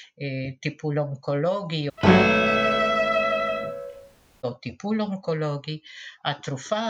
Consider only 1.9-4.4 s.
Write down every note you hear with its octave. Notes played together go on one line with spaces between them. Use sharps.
G#1 G2 F#3 A3 B4 C#5 E5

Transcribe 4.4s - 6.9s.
או טיפול אונקולוגי, התרופה